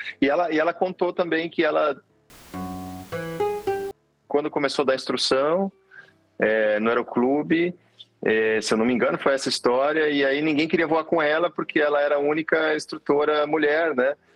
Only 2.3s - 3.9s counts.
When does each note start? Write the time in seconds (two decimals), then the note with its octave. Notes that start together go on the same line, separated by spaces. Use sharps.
2.54 F#2
3.12 E3
3.40 G#4
3.67 G4